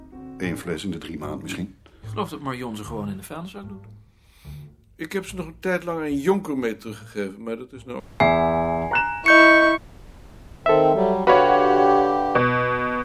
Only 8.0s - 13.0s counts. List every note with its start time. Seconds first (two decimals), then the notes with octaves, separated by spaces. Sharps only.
8.20 E2 E5 G#5 C7
8.91 A#5 F#6 E7
9.26 E4 D#5 C#6 G6 C#7
10.66 D#3 C4 A4 E5
10.95 F#3 G3
11.27 D3 F#4 G4 B4 C#5 F5 B5
12.35 B2